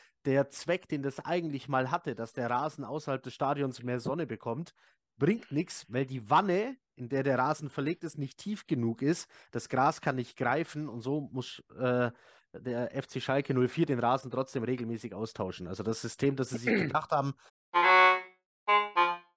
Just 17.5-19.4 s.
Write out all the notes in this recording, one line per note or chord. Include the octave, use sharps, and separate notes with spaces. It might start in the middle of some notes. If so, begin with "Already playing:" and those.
F3
F#3
G#3
F3